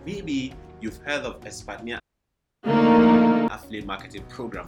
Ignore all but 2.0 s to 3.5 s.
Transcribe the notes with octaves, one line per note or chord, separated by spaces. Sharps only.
D3 F3 A3 A#3 D#4